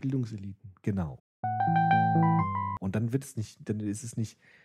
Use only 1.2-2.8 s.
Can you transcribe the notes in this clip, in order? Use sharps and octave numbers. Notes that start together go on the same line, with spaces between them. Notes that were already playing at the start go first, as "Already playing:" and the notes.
A2 F#5
G5
E3
G5
A2 G5
E3
B5
G2 C6
B5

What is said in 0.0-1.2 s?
Bildungseliten. Genau.